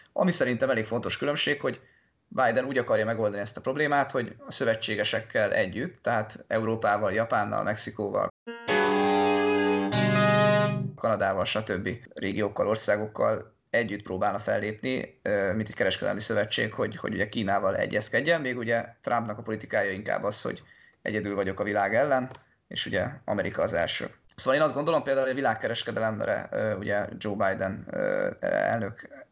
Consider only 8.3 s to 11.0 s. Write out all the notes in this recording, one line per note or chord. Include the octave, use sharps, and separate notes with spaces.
A#3
G2 F#4 G#4 C#5
B2 D3 G3 G#3
D#5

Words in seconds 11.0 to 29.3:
Kanadával, stb. régiókkal, országokkal együtt próbálna fellépni, mint egy kereskedelmi szövetség, hogy, hogy ugye Kínával egyezkedjen, még ugye Trumpnak a politikája inkább az, hogy egyedül vagyok a világ ellen, és ugye Amerika az első. Szóval én azt gondolom például, hogy a világkereskedelemre ugye Joe Biden elnök